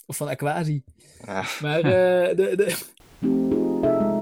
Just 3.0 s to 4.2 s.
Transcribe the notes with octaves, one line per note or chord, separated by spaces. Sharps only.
F3 A3 C4 D#4 G4
D#4 F4 G#4
C3 D#4 G#4 A4 E5
G#3